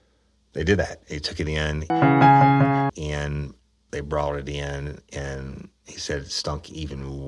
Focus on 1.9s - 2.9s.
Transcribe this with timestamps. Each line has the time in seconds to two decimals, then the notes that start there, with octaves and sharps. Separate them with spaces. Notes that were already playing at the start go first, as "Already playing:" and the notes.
Already playing: E3 F#5
2.02 C#3
2.21 C#3 G#5
2.41 C#3
2.60 C#3